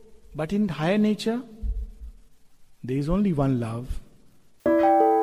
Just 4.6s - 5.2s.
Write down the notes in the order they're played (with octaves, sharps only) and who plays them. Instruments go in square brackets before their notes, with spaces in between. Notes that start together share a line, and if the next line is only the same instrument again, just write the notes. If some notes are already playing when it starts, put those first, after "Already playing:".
[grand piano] E4 [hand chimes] D5
[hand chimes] G5
A4